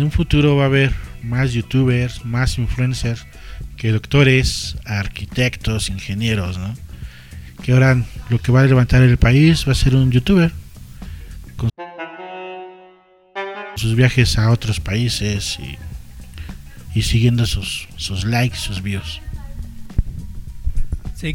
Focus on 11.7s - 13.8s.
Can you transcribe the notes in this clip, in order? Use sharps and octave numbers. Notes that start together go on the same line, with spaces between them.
F3
E3
F#3
G3
G#3